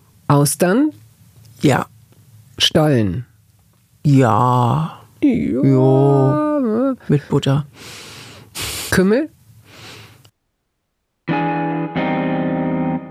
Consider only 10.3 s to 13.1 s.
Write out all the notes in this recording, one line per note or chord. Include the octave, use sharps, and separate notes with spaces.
E3 D4 G#4
E2 G3 C4 D#4